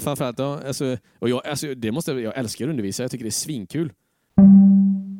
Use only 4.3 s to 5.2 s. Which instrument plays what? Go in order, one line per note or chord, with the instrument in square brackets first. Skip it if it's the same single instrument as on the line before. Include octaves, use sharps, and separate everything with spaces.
[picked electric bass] G3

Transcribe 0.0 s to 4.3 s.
framförallt, ja, alltså, och jag, alltså, det måste, jag älskar att undervisa, jag tycker det är svinkul.